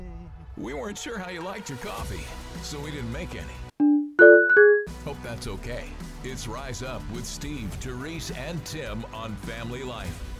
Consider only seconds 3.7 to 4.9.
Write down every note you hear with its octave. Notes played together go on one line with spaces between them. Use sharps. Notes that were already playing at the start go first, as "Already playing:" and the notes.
D4
F4 A4 D5 F#6
F#6
G#4 G#6